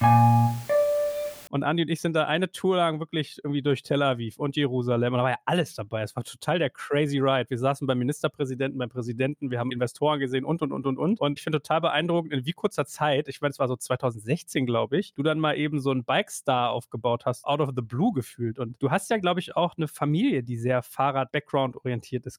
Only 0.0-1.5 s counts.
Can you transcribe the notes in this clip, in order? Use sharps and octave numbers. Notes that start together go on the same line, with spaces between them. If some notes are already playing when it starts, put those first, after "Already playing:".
A#2 G#5
D5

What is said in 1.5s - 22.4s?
Und Andi und ich sind da eine Tour lang wirklich irgendwie durch Tel Aviv und Jerusalem. Und da war ja alles dabei. Es war total der crazy ride. Wir saßen beim Ministerpräsidenten, beim Präsidenten, wir haben Investoren gesehen und, und, und, und, und. Und ich finde total beeindruckend, in wie kurzer Zeit, ich meine, es war so 2016, glaube ich, du dann mal eben so einen Bike-Star aufgebaut hast, out of the blue gefühlt. Und du hast ja, glaube ich, auch eine Familie, die sehr Fahrrad-Background orientiert ist.